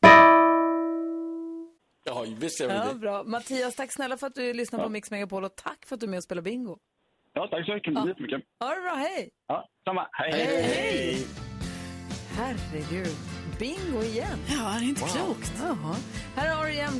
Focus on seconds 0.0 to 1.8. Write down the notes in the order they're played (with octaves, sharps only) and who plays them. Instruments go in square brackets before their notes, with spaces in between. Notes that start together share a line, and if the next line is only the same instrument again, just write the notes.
[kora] E4 D5 D#5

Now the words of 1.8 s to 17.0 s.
Ja, visst gör vi Ja, det. bra. Mattias, tack snälla för att du lyssnar på Mix Megapol och tack för att du är med och spelar bingo. Ja, tack så mycket. jättemycket. Ha det bra, hej! Ja, samma. Hej. Hej, hej! Herregud. Bingo igen. Ja, det är inte klokt. Jaha. Här är R.E.M.